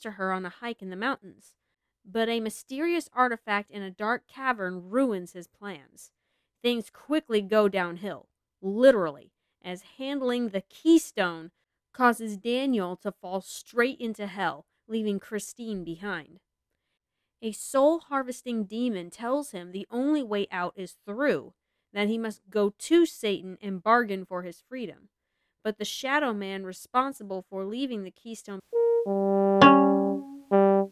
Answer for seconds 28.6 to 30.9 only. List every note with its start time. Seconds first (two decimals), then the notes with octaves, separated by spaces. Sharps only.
28.74 A#4
29.07 G3
29.61 C#4
30.52 G3